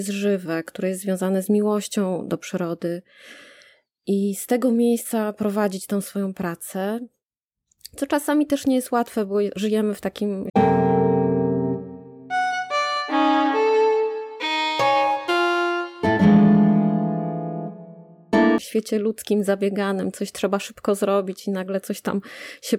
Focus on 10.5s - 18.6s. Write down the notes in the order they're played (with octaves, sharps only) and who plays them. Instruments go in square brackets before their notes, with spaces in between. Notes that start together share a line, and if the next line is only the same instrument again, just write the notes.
[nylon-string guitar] F#2 C3 A#3 A4 A#4 G5
[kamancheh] F#5
D5
C#4 D#4
A4
[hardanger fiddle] D#4
[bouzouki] C#5 [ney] G#5
[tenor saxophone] F4
[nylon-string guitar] A2 E4 A4
E3 F3 G#3 A3 D4
A3 A#3 D4 E4 A4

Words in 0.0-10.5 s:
jest żywe, które jest związane z miłością do przyrody. i z tego miejsca prowadzić tą swoją pracę. Co czasami też nie jest łatwe, bo żyjemy w takim